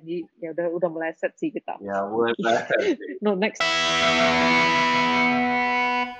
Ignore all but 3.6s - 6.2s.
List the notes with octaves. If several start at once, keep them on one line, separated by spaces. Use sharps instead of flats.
B3 E5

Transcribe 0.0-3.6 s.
ini ya udah udah meleset sih kita. Ya mulai meleset no next